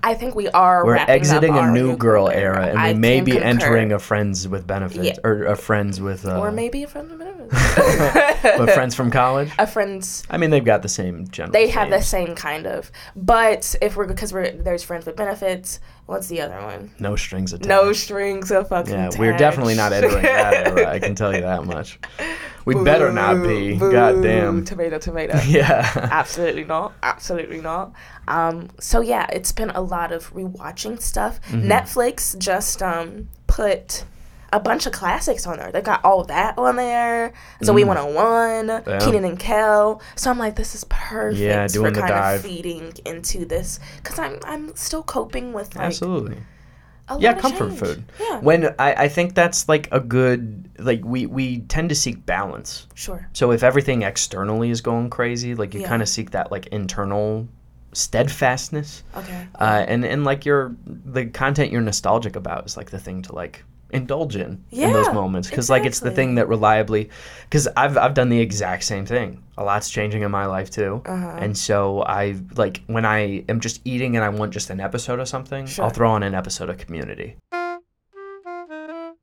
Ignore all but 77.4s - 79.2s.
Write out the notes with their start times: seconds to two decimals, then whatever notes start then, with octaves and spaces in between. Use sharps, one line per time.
77.52 F4
78.15 G4
78.45 F4
78.69 D#4
78.87 D#4
78.92 E4